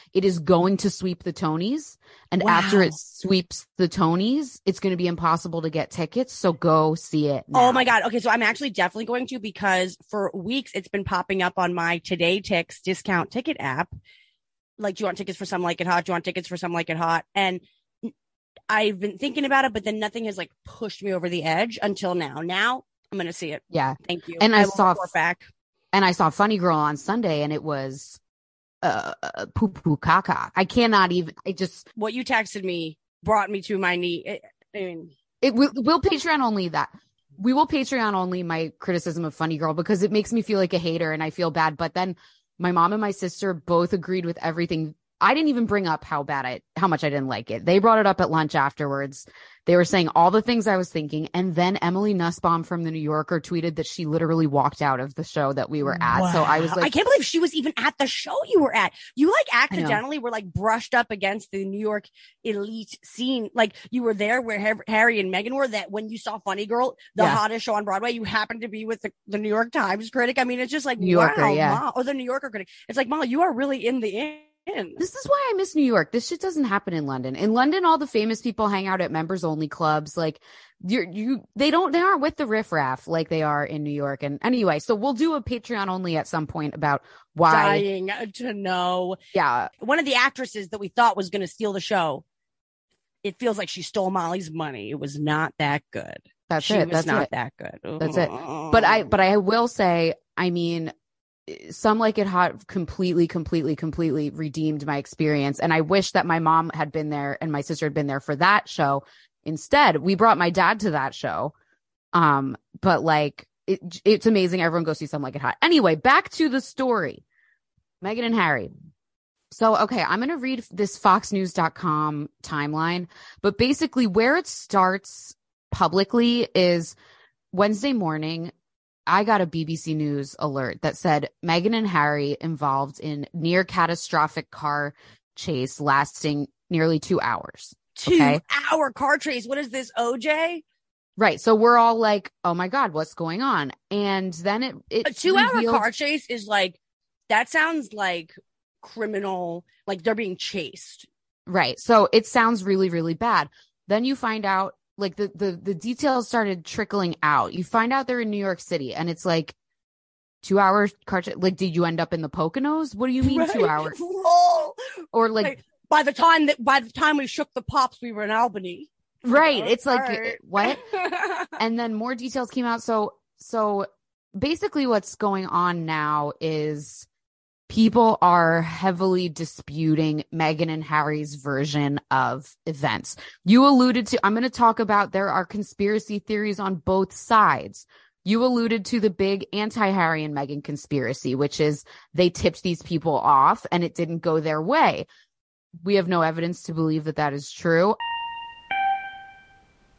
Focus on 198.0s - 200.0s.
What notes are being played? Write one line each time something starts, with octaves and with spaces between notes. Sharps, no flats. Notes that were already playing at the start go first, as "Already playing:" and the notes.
Already playing: A#5
G5